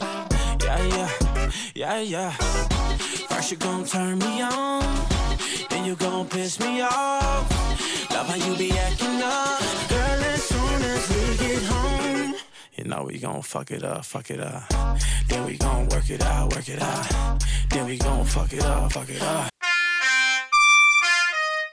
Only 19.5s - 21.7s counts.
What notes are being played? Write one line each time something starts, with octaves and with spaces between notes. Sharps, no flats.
F4
C4
D6
F4
D#5